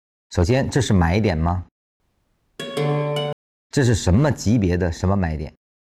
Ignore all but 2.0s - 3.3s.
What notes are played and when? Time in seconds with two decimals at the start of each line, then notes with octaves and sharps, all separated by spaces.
2.60 C#5
2.77 D3
3.16 F#5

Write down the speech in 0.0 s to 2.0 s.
首先，这是买点吗？